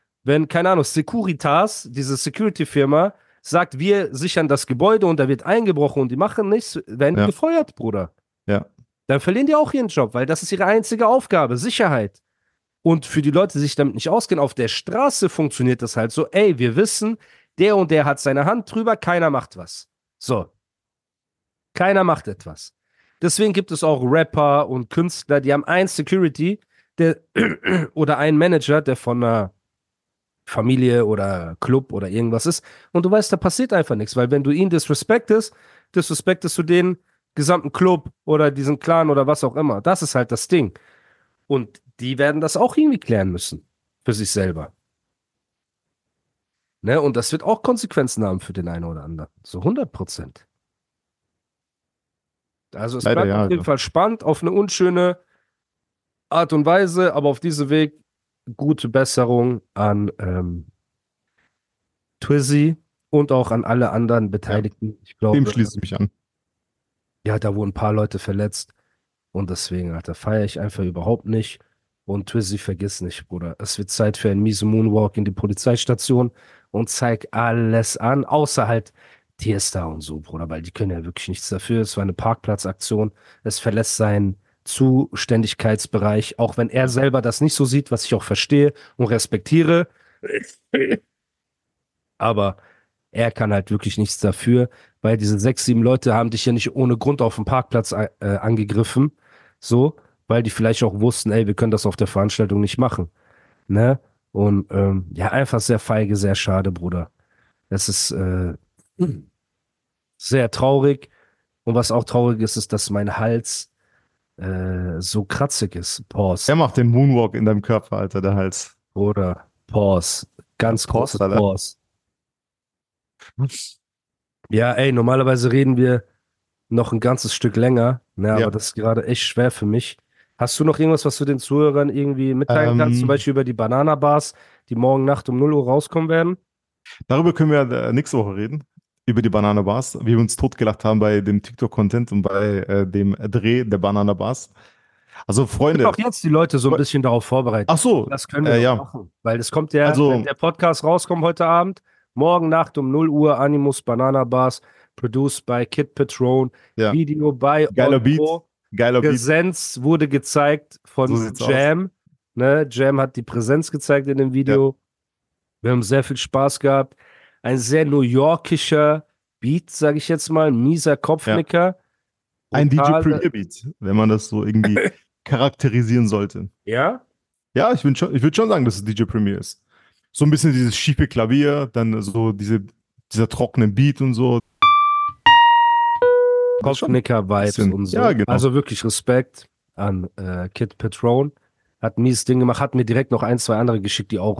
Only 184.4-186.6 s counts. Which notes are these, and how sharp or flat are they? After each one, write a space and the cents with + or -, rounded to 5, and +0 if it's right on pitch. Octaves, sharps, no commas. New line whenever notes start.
D6 -5
A#5 +20
B4 -10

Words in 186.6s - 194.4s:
Kopfnicker-Vibes und so. ja, genau. Also wirklich Respekt an äh, Kid Patron. Hat ein mieses Ding gemacht, hat mir direkt noch ein, zwei andere geschickt, die auch